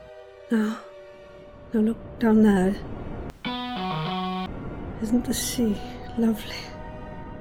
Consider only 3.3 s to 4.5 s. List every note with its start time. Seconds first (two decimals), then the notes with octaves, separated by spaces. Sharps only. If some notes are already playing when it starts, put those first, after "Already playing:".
3.46 B3
3.76 F#3
3.91 D#3
4.04 F#3